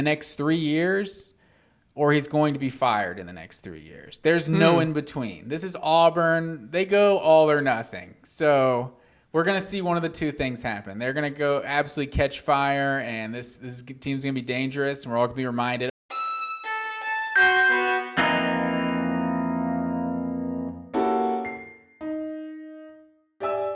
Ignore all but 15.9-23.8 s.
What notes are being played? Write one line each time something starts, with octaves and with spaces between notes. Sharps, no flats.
E6
A4
A5
F#4 C6 G6
B3 F#4
F2 E3 A#3 D#4
A#3 C#4 E4 F#4 G4 A4
C7
D#4
G4 D5 E5 G#5 E6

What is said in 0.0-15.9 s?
next three years, or he's going to be fired in the next three years. There's no Hmm. in between. This is Auburn. They go all or nothing. So we're gonna see one of the two things happen. They're gonna go absolutely catch fire, and this this team's gonna be dangerous, and we're all gonna be reminded,